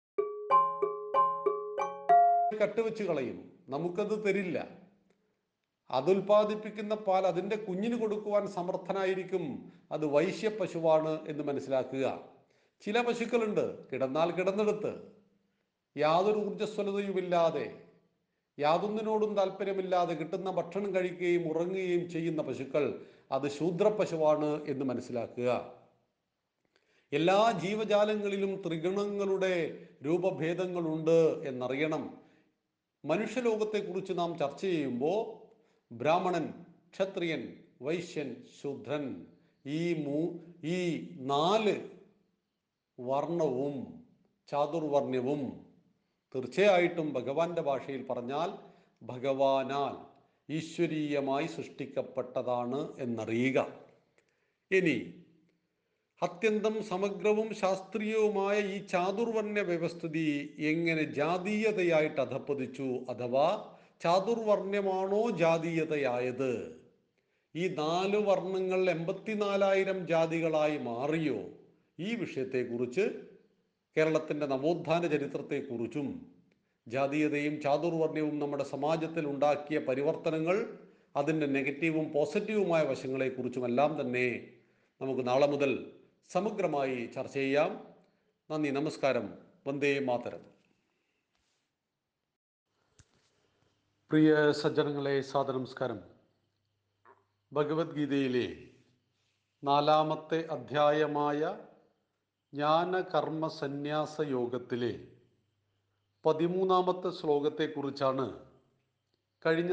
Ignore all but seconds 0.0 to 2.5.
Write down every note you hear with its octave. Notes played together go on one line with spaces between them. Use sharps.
G#4
C#5 G#5 C6
G#4
C#5 G#5 C6
G#4
C#5 G#5 C#6
G#4 F5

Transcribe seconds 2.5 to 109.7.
കട്ടുവെച്ച് കളയും. നമുക്കത് തരില്ല. അതുൽപാദിപ്പിക്കുന്ന പാൽ അതിന്റെ കുഞ്ഞിന് കൊടുക്കുവാൻ സമർത്ഥനായിരിക്കും. അത് വൈശ്യ പശുവാണ് എന്ന് മനസ്സിലാക്കുക. ചില പശുക്കളുണ്ട്. കിടന്നാൽ കിടന്നെടുത്ത്. യാതൊരു ഊർജസ്വലതയുമില്ലാതെ യാതൊന്നിനോടും താല്പര്യമില്ലാതെ കിട്ടുന്ന ഭക്ഷണം കഴിക്കുകയും ഉറങ്ങുകയും ചെയ്യുന്ന പശുക്കൾ അത് ശൂദ്ര പശുവാണ് എന്ന് മനസ്സിലാക്കുക. എല്ലാ ജീവജാലങ്ങളിലും ത്രിഗുണങ്ങളുടെ രൂപഭേദങ്ങളുണ്ട് എന്നറിയണം. മനുഷ്യലോകത്തെക്കുറിച്ച് നാം ചർച്ച ചെയ്യുമ്പോൾ ബ്രാഹ്മണൻ ക്ഷത്രിയൻ വൈശ്യൻ ശൂദ്രൻ ഈ മൂ ഈ നാല് വർണവും ചാതുർവർണ്യവും തീർച്ചയായിട്ടും ഭഗവാന്റെ ഭാഷയിൽ പറഞ്ഞാൽ ഭഗവാനാൽ ഈശ്വരീയമായി സൃഷ്ടിക്കപ്പെട്ടതാണ് എന്നറിയുക. ഇനി അത്യന്തം സമഗ്രവും ശാസ്ത്രീയവുമായ ഈ ചാതുർവർണ വ്യവസ്ഥിതി എങ്ങനെ ജാതീയതയായിട്ട് അധപ്പതിച്ചു അഥവാ ചാതുർവർണമാണോ ജാതീയതയായത്? ഈ നാല് വർണങ്ങൾ എൺപത്തിനാലായിരം ജാതികളായി മാറിയോ? ഈ വിഷയത്തെക്കുറിച്ച് കേരളത്തിന്റെ നവോത്ഥാന ചരിത്രത്തെക്കുറിച്ചും ജാതീയതയും ചാതുർവർണയവും നമ്മുടെ സമാജത്തിൽ ഉണ്ടാക്കിയ പരിവർത്തനങ്ങൾ അതിന്റെ നെഗറ്റീവും പോസിറ്റീവുമായ വശങ്ങളെക്കുറിച്ചും എല്ലാം തന്നെ നമുക്ക് നാളെ മുതൽ സമഗ്രമായി ചർച്ച ചെയ്യാം. നന്ദി നമസ്കാരം. വന്ദേ മാതരം. പ്രിയ സജ്ജനങ്ങളെ സാദനമസ്കാരം ഭഗവത്ഗീതയിലെ നാലാമത്തെ അധ്യായമായ ജ്ഞാനകർമ്മ സന്യാസ യോഗത്തിലെ പതിമൂന്നാമത്തെ ശ്ലോകത്തെക്കുറിച്ചാണ് കഴിഞ്ഞ